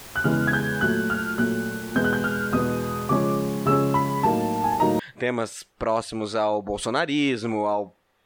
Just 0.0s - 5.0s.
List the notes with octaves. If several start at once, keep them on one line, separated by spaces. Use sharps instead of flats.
F#6
E2 C#3 E3 G#3 F6
G#6
G6
A#2 F#3 A3 F#6
F6
A#2 F#3 A3 F#6
E2 B2 G#3 B3 G6
F#6
G6
F6
E2 B2 G#3 B3 D#6
C#3 F3 G#3 C#4 D6
C#3 F3 G#3 C#4 E6
B5
A2 F#3 A#3 D#4 A5
G#5
A5
A2 F#3 A#3 D#4 A#5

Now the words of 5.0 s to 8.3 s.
temas próximos ao bolsonarismo, ao